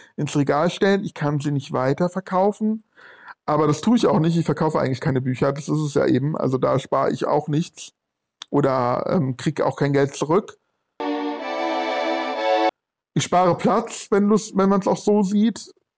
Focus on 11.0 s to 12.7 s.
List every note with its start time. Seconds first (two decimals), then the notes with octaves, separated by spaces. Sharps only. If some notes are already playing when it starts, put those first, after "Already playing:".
Already playing: A#3 D4 F#4
11.41 C4 E4 A4 D5 F#5
12.35 E4 A4 C#5 F#5 A5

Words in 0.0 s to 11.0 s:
ins Regal stellen, ich kann sie nicht weiterverkaufen. Aber das tue ich auch nicht. Ich verkaufe eigentlich keine Bücher. Das ist es ja eben. Also da spare ich auch nichts oder ähm, kriege auch kein Geld zurück.